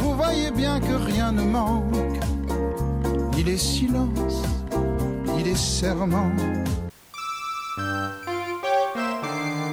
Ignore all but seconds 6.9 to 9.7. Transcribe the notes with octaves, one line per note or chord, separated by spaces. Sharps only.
D6 E6
G2 E6 G6
F4 D7
G4 C#5 G5 D6
A#3 C5 E5 E7
D3 D#3 D6 C7